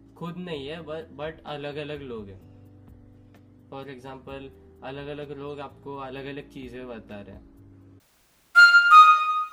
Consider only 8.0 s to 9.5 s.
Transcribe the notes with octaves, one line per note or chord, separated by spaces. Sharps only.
F6
D#6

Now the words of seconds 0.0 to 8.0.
खुद नहीं है बट अलग अलग लोग हैं। फॉर एग्ज़ाम्पल अलग अलग लोग आपको अलग अलग चीज़ें बता रहे हैं।